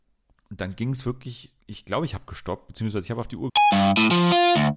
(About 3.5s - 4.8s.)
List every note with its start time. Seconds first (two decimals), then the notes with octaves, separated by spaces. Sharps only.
3.57 G#5
3.72 G2
3.97 A2
4.11 F3
4.32 F4
4.56 D2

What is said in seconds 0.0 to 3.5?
dann ging es wirklich, ich glaube, ich habe gestoppt, beziehungsweise ich habe auf die Uhr